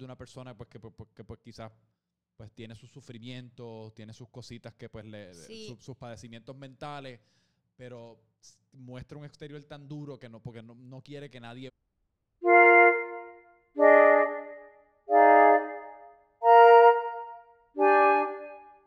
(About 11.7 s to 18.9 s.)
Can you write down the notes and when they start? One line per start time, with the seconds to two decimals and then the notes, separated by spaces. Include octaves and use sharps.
12.41 F4 A#4 F5
13.75 D4 G#4 D#5
15.08 D#4 G#4 D5 F5
16.41 A#4 F5 A#5
17.75 D4 G4 D5 G#5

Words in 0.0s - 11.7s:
una persona pues que, pues, pues, que, pues, quizás pues tiene sus sufrimientos, tiene sus cositas que pues le, Sí. su- sus padecimientos mentales, pero muestra un exterior tan duro que no porque no, no quiere que nadie